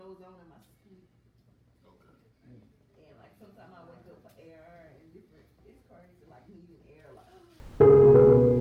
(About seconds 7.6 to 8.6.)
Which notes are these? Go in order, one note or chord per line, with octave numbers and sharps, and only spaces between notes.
C#2 G#4
B2
B4
B2